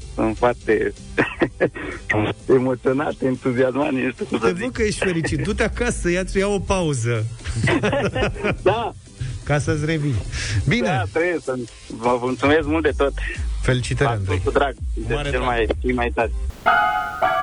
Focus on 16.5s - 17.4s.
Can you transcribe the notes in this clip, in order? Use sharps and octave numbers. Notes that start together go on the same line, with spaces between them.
F5 F#5 G#5 D#6 F6 F#6
E5 F#5 D6 F6 G#6